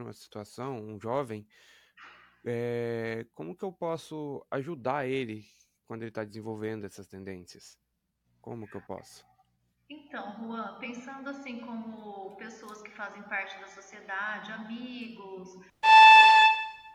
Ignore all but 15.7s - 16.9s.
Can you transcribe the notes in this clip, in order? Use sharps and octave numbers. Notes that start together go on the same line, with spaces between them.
A5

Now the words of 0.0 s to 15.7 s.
uma situação, um jovem, é, como que eu posso ajudar ele quando ele está desenvolvendo essas tendências? Como que eu posso? Então, Juan, pensando assim como pessoas que fazem parte da sociedade, amigos,